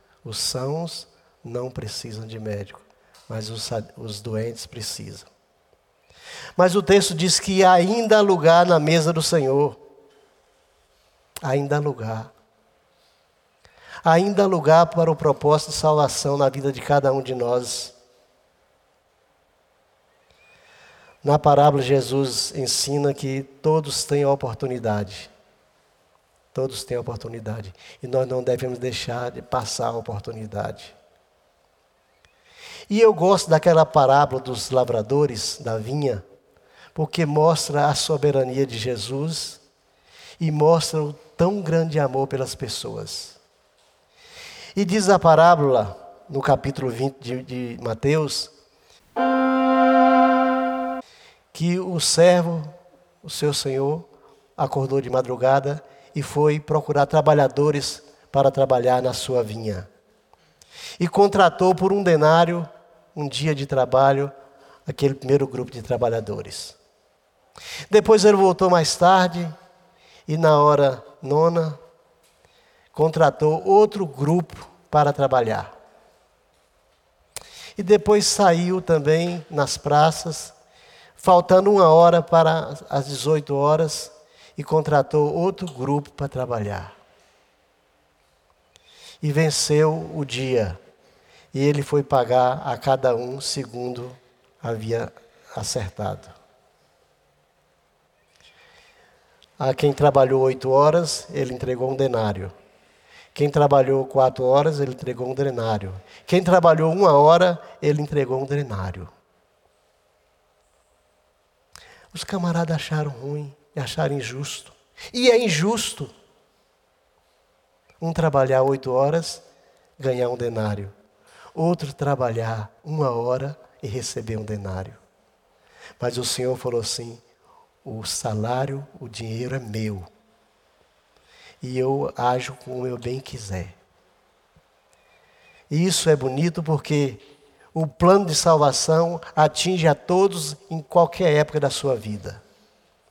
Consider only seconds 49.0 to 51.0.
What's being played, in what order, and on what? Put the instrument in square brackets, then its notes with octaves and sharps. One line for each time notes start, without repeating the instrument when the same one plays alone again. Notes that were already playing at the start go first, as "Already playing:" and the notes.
[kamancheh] C4 F5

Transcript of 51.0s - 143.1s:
que o servo, o seu senhor, acordou de madrugada e foi procurar trabalhadores para trabalhar na sua vinha. E contratou por um denário, um dia de trabalho, aquele primeiro grupo de trabalhadores. Depois ele voltou mais tarde e, na hora nona, contratou outro grupo para trabalhar. E depois saiu também nas praças, faltando uma hora para as 18 horas, e contratou outro grupo para trabalhar. E venceu o dia. E ele foi pagar a cada um segundo havia acertado. A quem trabalhou oito horas, ele entregou um denário. Quem trabalhou quatro horas, ele entregou um drenário. Quem trabalhou uma hora, ele entregou um drenário. Os camaradas acharam ruim acharam injusto. E é injusto. Um trabalhar oito horas, ganhar um denário. Outro trabalhar uma hora e receber um denário. Mas o Senhor falou assim: o salário, o dinheiro é meu e eu ajo como eu bem quiser. E isso é bonito porque o plano de salvação atinge a todos em qualquer época da sua vida.